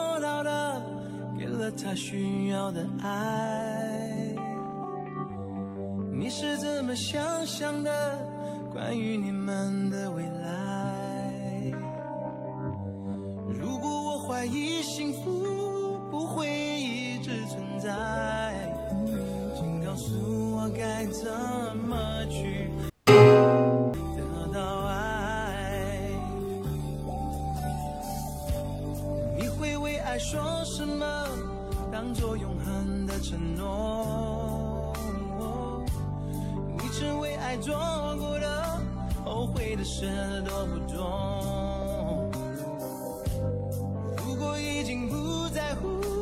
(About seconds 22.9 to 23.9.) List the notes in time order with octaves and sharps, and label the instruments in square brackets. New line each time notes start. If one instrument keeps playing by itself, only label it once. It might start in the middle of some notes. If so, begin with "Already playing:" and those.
[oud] B2 C4 G#4